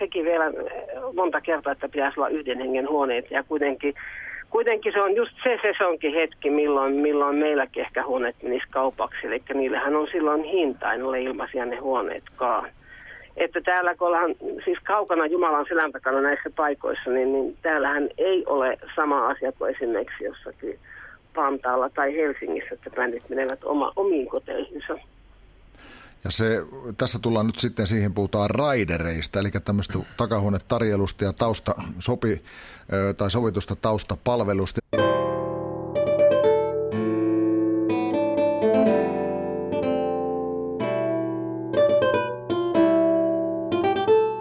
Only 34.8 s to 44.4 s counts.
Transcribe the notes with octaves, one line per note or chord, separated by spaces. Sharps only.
D5
E2 B2 G3 C5
D5
D5
D5
C5
A4
A2 F3
B3
D4
D4
A3
C4
F2 D3 G3 B3
D4
C4
B2 G3 E4
C5
D5
D5
C5
B4
F4
B2 G3 E4
F4
G4
G4
A4